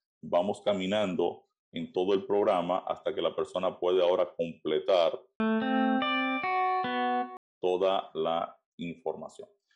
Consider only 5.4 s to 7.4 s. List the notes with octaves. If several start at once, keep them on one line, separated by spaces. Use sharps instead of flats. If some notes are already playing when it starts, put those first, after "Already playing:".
Already playing: A3
C4
D5
F#4
B3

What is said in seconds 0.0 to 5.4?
vamos caminando en todo el programa hasta que la persona puede ahora completar